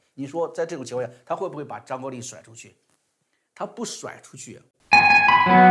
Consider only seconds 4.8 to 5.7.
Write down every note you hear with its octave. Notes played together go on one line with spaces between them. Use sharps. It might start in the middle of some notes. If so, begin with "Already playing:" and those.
G#5
G#5
B5
F#3 B3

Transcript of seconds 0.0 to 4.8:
你说在这种情况下，他会不会把张高丽甩出去？他不甩出去，